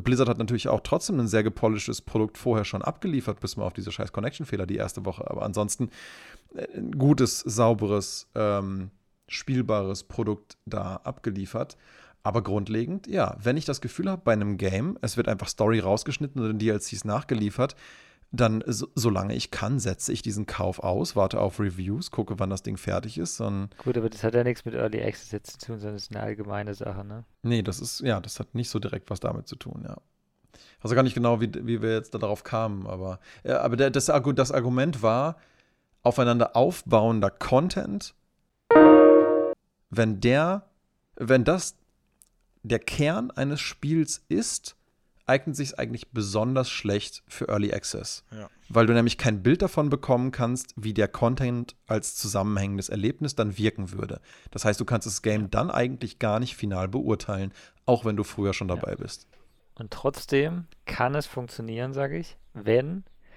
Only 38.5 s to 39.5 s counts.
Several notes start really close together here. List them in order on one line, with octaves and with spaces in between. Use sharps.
A#4 D#4 F4 C#5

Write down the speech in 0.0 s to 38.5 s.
Blizzard hat natürlich auch trotzdem ein sehr gepolischtes Produkt vorher schon abgeliefert, bis mal auf diese scheiß Connection-Fehler die erste Woche. Aber ansonsten äh, ein gutes, sauberes, ähm, spielbares Produkt da abgeliefert. Aber grundlegend, ja, wenn ich das Gefühl habe bei einem Game, es wird einfach Story rausgeschnitten oder DLCs nachgeliefert, dann, so, solange ich kann, setze ich diesen Kauf aus, warte auf Reviews, gucke, wann das Ding fertig ist. Dann Gut, aber das hat ja nichts mit Early Access jetzt zu tun, sondern es ist eine allgemeine Sache, ne? Nee, das ist, ja, das hat nicht so direkt was damit zu tun, ja. Ich weiß gar nicht genau, wie, wie wir jetzt darauf kamen, aber, ja, aber der, das, das Argument war, aufeinander aufbauender Content,